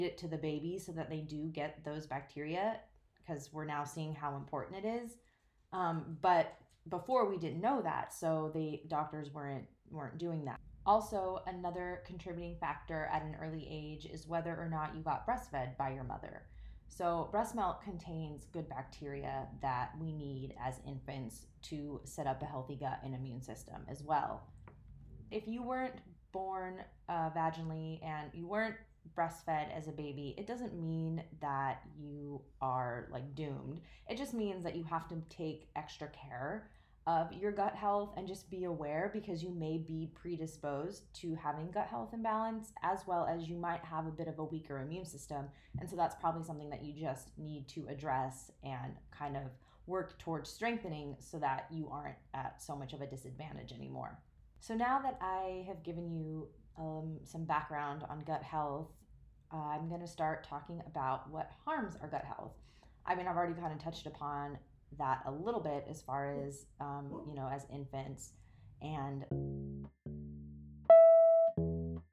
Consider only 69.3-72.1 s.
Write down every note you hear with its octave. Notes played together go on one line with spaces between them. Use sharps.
C#2
D2
E5
E2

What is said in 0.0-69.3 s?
it to the baby so that they do get those bacteria because we're now seeing how important it is. Um, but before we didn't know that, so the doctors weren't weren't doing that. Also, another contributing factor at an early age is whether or not you got breastfed by your mother. So, breast milk contains good bacteria that we need as infants to set up a healthy gut and immune system as well. If you weren't born uh, vaginally and you weren't breastfed as a baby, it doesn't mean that you are like doomed. It just means that you have to take extra care of your gut health and just be aware because you may be predisposed to having gut health imbalance as well as you might have a bit of a weaker immune system. And so that's probably something that you just need to address and kind of work towards strengthening so that you aren't at so much of a disadvantage anymore. So now that I have given you um, some background on gut health, I'm going to start talking about what harms our gut health. I mean, I've already kind of touched upon that a little bit as far as um, you know as infants and